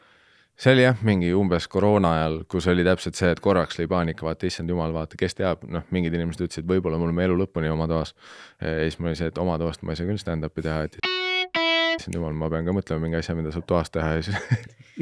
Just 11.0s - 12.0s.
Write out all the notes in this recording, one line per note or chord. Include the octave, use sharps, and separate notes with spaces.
F#4
E4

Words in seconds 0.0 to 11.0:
see oli jah, mingi umbes koroona ajal, kus oli täpselt see, et korraks lõi paanika, vaata issand jumal, vaata, kes teab, noh, mingid inimesed ütlesid, võib-olla me oleme elu lõpuni oma toas. ja siis mul oli see, et oma toast ma ei saa küll stand-up'i teha, et